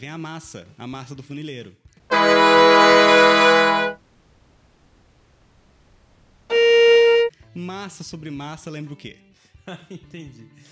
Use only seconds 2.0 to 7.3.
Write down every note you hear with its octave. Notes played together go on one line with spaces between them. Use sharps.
E3 G#3 B4
A#4